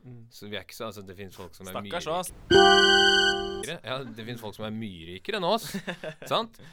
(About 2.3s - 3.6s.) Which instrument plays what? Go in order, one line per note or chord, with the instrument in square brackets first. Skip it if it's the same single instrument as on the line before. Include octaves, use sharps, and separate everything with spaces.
[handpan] F4 G4 [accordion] F#6 G6